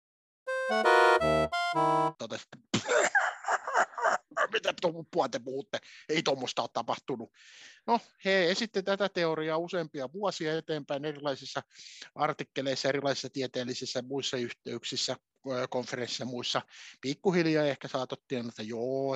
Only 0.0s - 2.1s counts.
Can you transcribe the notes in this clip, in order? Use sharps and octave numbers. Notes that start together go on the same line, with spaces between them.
C5
A3 F#5
F4 F#4 A#4 B4 D#5
D#2 E5
F5 C6
D#3 E4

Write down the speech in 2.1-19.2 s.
totesivat, mitä tuppua te puhutte, ei tuommoista ole tapahtunut. No, he esittivät tätä teoriaa useampia vuosia eteenpäin erilaisissa artikkeleissa, erilaisissa tieteellisissä muissa yhteyksissä, konferenssissa muissa. Pikkuhiljaa ehkä saatettiin, että joo,